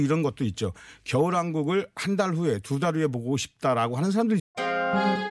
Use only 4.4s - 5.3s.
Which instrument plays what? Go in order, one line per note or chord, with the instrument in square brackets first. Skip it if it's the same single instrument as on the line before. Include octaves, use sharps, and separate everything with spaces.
[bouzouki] F3 G#3 C4 [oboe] F5
[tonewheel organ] G3 [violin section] G#4 G#5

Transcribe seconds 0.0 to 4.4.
이런 것도 있죠. 겨울왕국을 한달 후에 두달 후에 보고 싶다라고 하는 사람들이